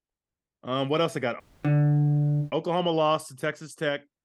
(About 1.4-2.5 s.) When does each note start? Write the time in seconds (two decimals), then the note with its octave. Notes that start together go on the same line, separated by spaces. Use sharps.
1.65 D3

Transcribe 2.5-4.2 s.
Oklahoma lost to Texas Tech.